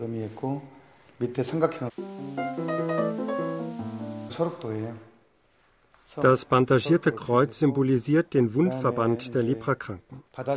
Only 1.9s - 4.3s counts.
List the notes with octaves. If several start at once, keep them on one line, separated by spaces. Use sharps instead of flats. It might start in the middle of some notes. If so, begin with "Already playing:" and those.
G3
C#3
C4 F5
E3
D#5
E3
D#5
A3 D5
C4
C#5
E3
A#3
A2
D4